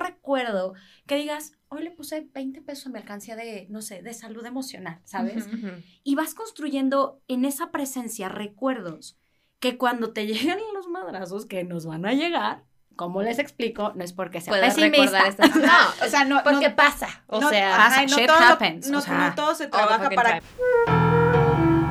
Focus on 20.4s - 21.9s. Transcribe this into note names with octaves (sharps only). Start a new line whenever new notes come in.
B4
A#4
E1 A4
A4
A#4
B4
D2 A#4
E4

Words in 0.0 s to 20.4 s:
recuerdo, que digas, hoy le puse 20 pesos a mi alcancía de, no sé, de salud emocional, ¿sabes? Ujú. Ujú. y vas construyendo en esa presencia recuerdos que cuando te llegan los madrazos que nos van a llegar, como les explico, no es porque sea Puedas pesimista. estas... No, O sea, no, porque no- pasa, o no- sea... pasa, no shit todo happens, no, o sea, no todo se trabaja para, time.